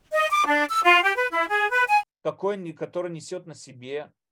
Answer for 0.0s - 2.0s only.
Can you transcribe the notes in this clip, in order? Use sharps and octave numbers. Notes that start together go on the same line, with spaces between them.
D#5
D6
D4
E6
F4
G4
B4
E4
G#4
B4
G#5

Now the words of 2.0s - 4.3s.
какое, которое несет на себе